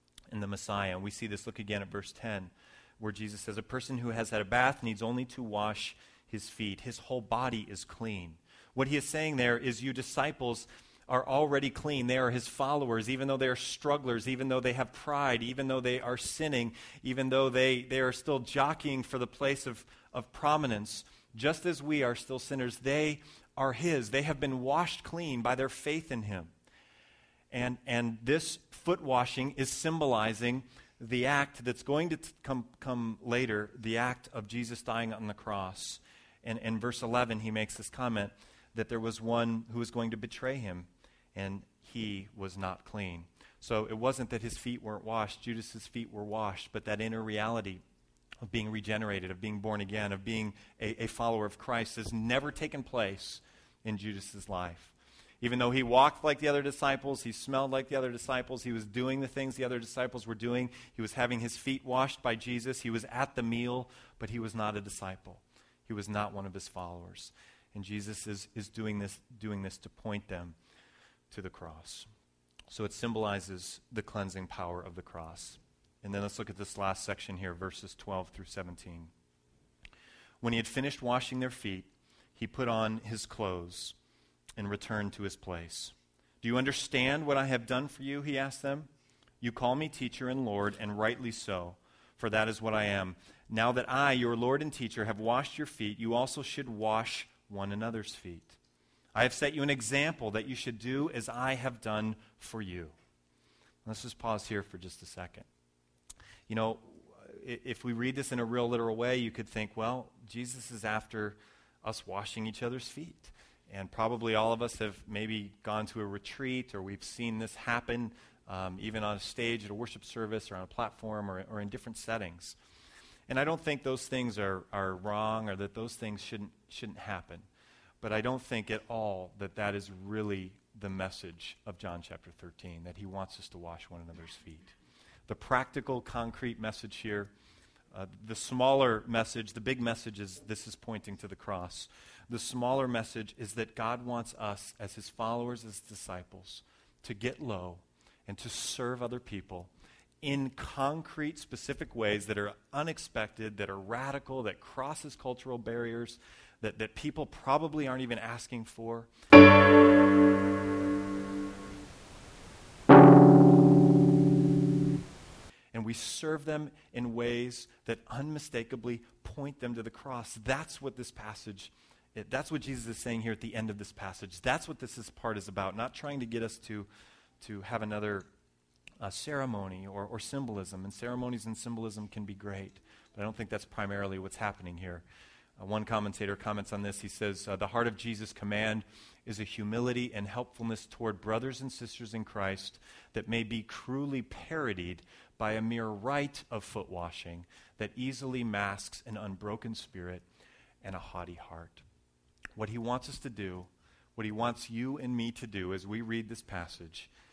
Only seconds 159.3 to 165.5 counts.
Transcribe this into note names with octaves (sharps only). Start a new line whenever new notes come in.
G2 D4 A4 C#5 D7
C#3 F3 C#4 D4 F#4 G4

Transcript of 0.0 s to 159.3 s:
in the Messiah. And we see this, look again at verse 10, where Jesus says, A person who has had a bath needs only to wash his feet. His whole body is clean. What he is saying there is, You disciples are already clean. They are his followers, even though they are strugglers, even though they have pride, even though they are sinning, even though they, they are still jockeying for the place of, of prominence. Just as we are still sinners, they are his. They have been washed clean by their faith in him. And, and this foot washing is symbolizing the act that's going to come, come later, the act of Jesus dying on the cross. And in verse 11, he makes this comment that there was one who was going to betray him and he was not clean. So it wasn't that his feet weren't washed, Judas's feet were washed, but that inner reality of being regenerated, of being born again, of being a, a follower of Christ has never taken place in Judas's life. Even though he walked like the other disciples, he smelled like the other disciples, he was doing the things the other disciples were doing, he was having his feet washed by Jesus, he was at the meal, but he was not a disciple. He was not one of his followers. And Jesus is, is doing, this, doing this to point them to the cross. So it symbolizes the cleansing power of the cross. And then let's look at this last section here, verses 12 through 17. When he had finished washing their feet, he put on his clothes and returned to his place. Do you understand what I have done for you? He asked them. You call me teacher and Lord, and rightly so, for that is what I am. Now that I, your Lord and teacher, have washed your feet, you also should wash one another's feet. I have set you an example that you should do as I have done for you. Let's just pause here for just a second. You know, if we read this in a real literal way, you could think, well, Jesus is after us washing each other's feet. And probably all of us have maybe gone to a retreat or we've seen this happen um, even on a stage at a worship service or on a platform or, or in different settings. And I don't think those things are, are wrong or that those things shouldn't, shouldn't happen. But I don't think at all that that is really the message of John chapter 13, that he wants us to wash one another's feet. The practical, concrete message here, uh, the smaller message, the big message is this is pointing to the cross. The smaller message is that God wants us, as his followers, as disciples, to get low and to serve other people in concrete, specific ways that are unexpected, that are radical, that crosses cultural barriers, that, that people probably aren't even asking for.